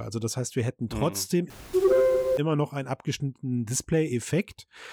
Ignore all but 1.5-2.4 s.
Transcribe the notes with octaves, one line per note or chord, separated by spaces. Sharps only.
F#4
G4
C5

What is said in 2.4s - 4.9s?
immer noch einen abgeschnittenen Display-Effekt,